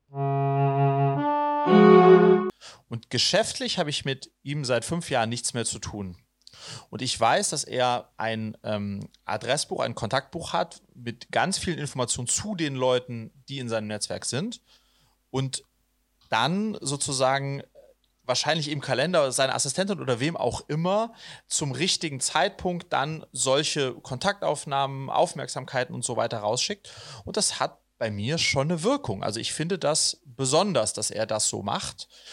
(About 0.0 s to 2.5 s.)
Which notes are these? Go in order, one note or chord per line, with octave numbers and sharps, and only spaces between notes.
C#3
D4
F3 G#3 F#4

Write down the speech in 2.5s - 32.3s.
Und geschäftlich habe ich mit ihm seit fünf Jahren nichts mehr zu tun. Und ich weiß, dass er ein ähm, Adressbuch, ein Kontaktbuch hat mit ganz vielen Informationen zu den Leuten, die in seinem Netzwerk sind. Und dann sozusagen wahrscheinlich im Kalender seine Assistentin oder wem auch immer zum richtigen Zeitpunkt dann solche Kontaktaufnahmen, Aufmerksamkeiten und so weiter rausschickt. Und das hat bei mir schon eine Wirkung. Also ich finde das besonders, dass er das so macht.